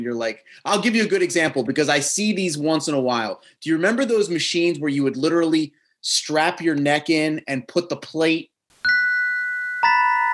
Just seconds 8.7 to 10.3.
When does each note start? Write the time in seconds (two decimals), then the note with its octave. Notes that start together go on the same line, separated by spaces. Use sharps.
8.85 F#6 B6
9.83 A#5 B5 A6 B6